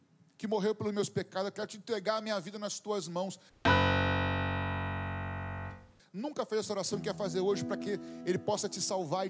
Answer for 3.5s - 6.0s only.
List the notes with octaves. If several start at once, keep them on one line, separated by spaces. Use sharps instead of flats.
F#1 B5 F#6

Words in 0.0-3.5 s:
que morreu pelos meus pecados, eu quero te entregar a minha vida nas tuas mãos.